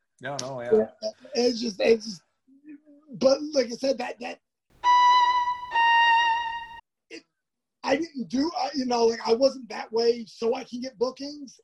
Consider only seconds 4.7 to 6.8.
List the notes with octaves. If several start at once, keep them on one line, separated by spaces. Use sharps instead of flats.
B5
A#5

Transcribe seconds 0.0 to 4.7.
No, no, yeah. it's just it's just. But like I said, that that